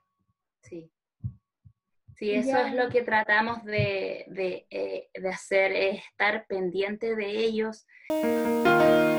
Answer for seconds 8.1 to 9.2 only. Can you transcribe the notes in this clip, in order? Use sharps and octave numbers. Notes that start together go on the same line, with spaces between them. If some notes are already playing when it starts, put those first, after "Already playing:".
Already playing: D#4
A#3
A#3
D#3 F4
D#4
A#3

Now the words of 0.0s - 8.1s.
Sí. Sí, eso es lo que tratamos de, de, eh, de hacer, es estar pendiente de ellos